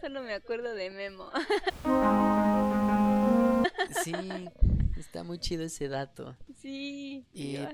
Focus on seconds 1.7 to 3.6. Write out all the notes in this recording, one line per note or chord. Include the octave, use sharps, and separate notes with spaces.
C4 D#4
G#3
D#4
G#3
C4
G#3
G#3
C4
A#3 C4
C4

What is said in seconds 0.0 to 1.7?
solo me acuerdo de Memo.